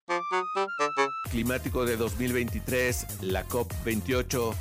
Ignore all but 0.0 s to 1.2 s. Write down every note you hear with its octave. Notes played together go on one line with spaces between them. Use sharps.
F3 D6
F#3 D#6
G3 E6
F6
D3 E6
C#3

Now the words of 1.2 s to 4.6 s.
Climático de 2023, la COP28,